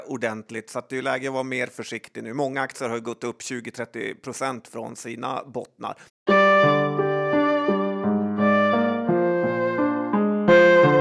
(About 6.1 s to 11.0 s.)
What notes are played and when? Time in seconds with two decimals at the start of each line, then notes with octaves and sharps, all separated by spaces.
6.28 G3 D5
6.63 D3
6.98 G4 D5
7.33 D4
7.68 G3
8.03 G#2
8.38 G#2 D5
8.73 A#3
9.08 F3 C5
9.43 A#2
9.78 D4
10.13 G#3
10.48 F3 C5
10.83 D3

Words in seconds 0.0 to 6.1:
ordentligt så att det är läge att vara mer försiktig nu. Många aktier har gått upp 20-30 procent från sina bottnar